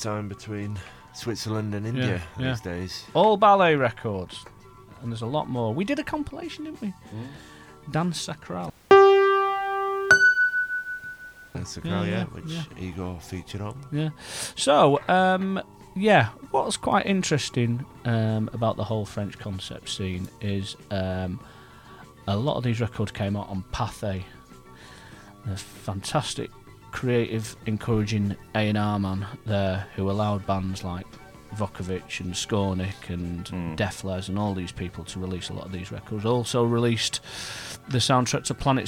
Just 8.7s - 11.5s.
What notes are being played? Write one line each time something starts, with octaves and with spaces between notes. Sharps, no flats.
G4
F#6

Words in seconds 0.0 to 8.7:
time between Switzerland and India Yeah, these yeah. days. All ballet records. And there's a lot more. We did a compilation, didn't we? Dance Sacral.